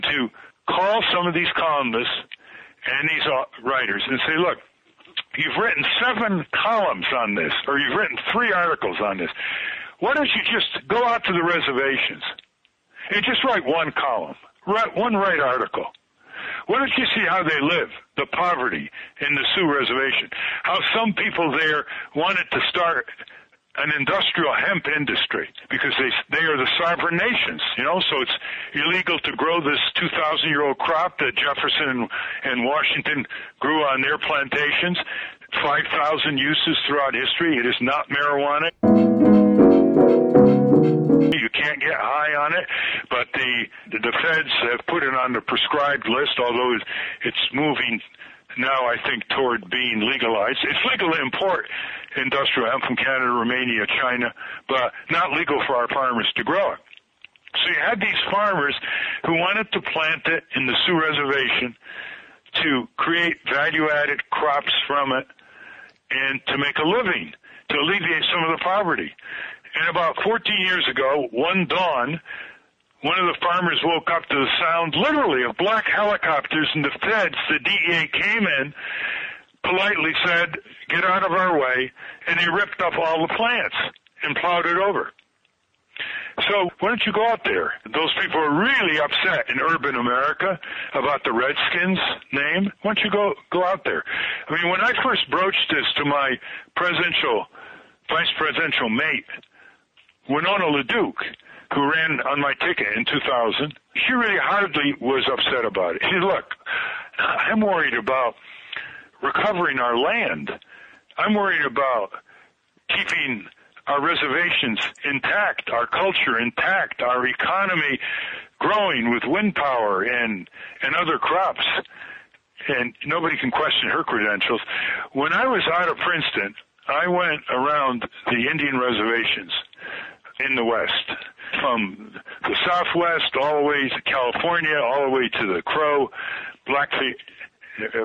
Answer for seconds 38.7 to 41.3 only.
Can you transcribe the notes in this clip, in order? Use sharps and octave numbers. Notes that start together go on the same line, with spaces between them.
A#2 G#3 B3 E4
G#3 B3 D#4
F#3 A#3 C#4 E4 A#4
F#3 B3 E4 A#4 C#5
C#3 G#3 B3 F#4 B4
D#3 F#3 A#3
D#3 A#3 C#4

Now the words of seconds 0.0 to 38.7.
to call some of these columnists and these writers and say, look, you've written seven columns on this, or you've written three articles on this. Why don't you just go out to the reservations and just write one column, write one right article? Why don't you see how they live, the poverty in the Sioux Reservation, how some people there wanted to start an industrial hemp industry because they they are the sovereign nations, you know. So it's illegal to grow this 2,000 year old crop that Jefferson and Washington grew on their plantations. 5,000 uses throughout history. It is not marijuana.